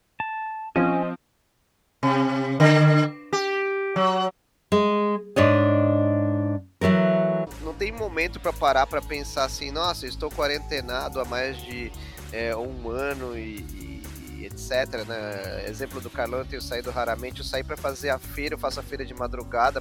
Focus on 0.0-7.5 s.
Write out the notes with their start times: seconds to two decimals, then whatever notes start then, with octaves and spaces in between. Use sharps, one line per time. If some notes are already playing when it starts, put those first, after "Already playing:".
0.20 A5
0.76 F3 C4 C#4 D#5
2.03 C3
2.60 D3
3.33 G4
3.96 F#3
4.72 G#3
5.36 G#2 D4 C#5 D#5
6.81 E3 F#3 A3 A#4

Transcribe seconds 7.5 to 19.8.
não tem momento para parar para pensar assim, nossa, estou quarentenado há mais de é, um ano e, e, e, etc. Né? Exemplo do Carlão, eu tenho saído raramente, eu saí para fazer a feira, eu faço a feira de madrugada